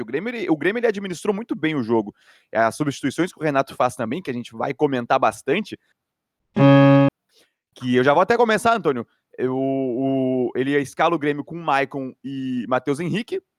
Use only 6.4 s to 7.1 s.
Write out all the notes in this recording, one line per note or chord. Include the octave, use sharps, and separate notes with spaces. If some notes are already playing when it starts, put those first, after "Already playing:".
C#3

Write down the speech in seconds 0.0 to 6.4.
O Grêmio, ele, o Grêmio ele administrou muito bem o jogo. As substituições que o Renato faz também, que a gente vai comentar bastante,